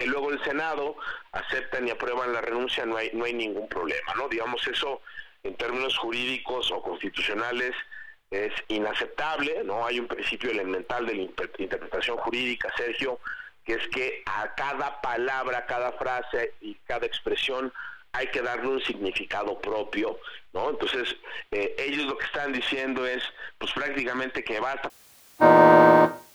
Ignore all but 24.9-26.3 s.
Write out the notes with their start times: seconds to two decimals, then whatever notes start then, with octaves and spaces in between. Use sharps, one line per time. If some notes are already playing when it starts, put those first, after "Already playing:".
25.41 E2 A#2 D#4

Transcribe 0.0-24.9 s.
y luego el Senado aceptan y aprueban la renuncia, no hay, no hay ningún problema, ¿no? Digamos eso en términos jurídicos o constitucionales es inaceptable, ¿no? Hay un principio elemental de la interpretación jurídica, Sergio, que es que a cada palabra, cada frase y cada expresión hay que darle un significado propio, ¿no? Entonces, eh, ellos lo que están diciendo es, pues prácticamente que basta